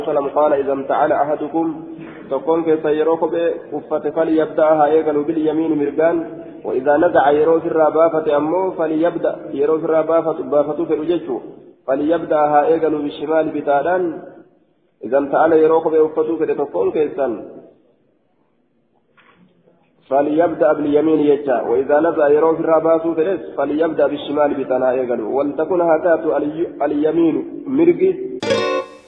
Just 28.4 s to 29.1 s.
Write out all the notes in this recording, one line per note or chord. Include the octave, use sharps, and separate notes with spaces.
D4 F#4 A#4 C5 C#5